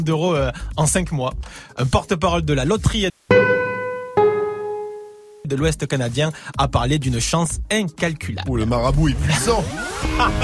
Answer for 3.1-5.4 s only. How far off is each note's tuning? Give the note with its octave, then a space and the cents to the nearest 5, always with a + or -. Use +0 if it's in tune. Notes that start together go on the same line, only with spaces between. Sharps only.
B4 +25
G#4 +15